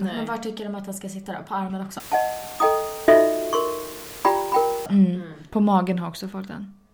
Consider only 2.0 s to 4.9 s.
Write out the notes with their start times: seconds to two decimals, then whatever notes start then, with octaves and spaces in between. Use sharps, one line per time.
2.12 D#5 F#5 A5
2.60 A4 D#5 G5 A#5 D#6
3.08 D#4 F4 F#4 A4 D#5 E5
3.53 A#4 C6 C#6
4.25 F4 G4 D5 G5 A#5 B5
4.52 A#4 G5 B5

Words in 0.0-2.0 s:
Nej. Men var tycker de att den ska sitta då? På armen också?